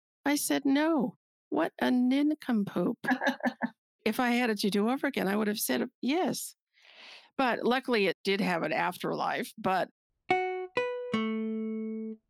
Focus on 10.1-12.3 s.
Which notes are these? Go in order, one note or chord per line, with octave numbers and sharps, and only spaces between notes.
F#4
B4
A3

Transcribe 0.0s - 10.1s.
I said no. What a nincompoop. if I had it to do over again, I would have said yes. But luckily, it did have an afterlife, but